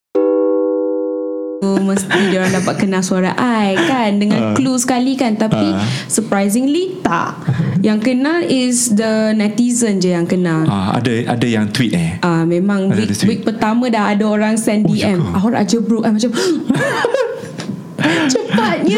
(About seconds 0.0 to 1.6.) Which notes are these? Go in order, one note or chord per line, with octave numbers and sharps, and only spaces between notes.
D#4 G4 B4